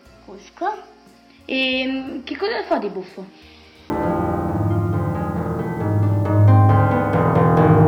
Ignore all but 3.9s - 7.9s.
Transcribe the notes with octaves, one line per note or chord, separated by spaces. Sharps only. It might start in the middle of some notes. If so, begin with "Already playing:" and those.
Already playing: A1 D2 A3 D4
F2
G#3
G#2
F4
D2
G#3
E1
A3
G#2
D4
G#2
C4
D2
B3
E1
E1
G#1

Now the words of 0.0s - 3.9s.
Cusco. E mm, che cosa fa di buffo?